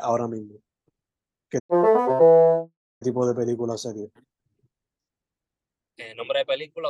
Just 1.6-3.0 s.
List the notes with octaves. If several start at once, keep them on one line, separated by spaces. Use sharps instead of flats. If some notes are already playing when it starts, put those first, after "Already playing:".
F3
A3
B3
C3
E3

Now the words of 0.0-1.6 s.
ahora mismo, ¿qué